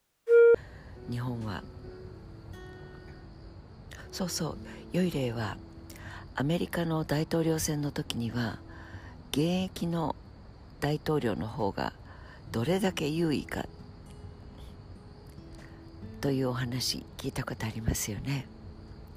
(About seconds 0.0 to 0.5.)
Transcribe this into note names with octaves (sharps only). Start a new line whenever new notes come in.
A#4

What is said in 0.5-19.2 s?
日本はそうそう良い例はアメリカの大統領選の時には現役の大統領の方がどれだけ優位かというお話聞いたことありますよね。